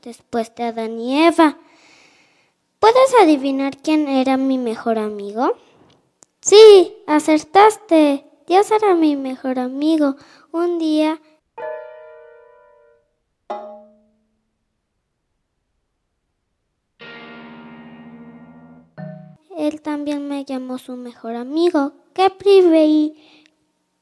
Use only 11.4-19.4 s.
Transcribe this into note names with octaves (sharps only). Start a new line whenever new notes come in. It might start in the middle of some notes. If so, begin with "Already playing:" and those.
A#4 B4 D5 D#5 A5
A3 D#5 G#5
E2 A#3
D#3 F#3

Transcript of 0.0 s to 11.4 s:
después de Adán y Eva. ¿Puedes adivinar quién era mi mejor amigo? Sí, acertaste. Dios era mi mejor amigo. Un día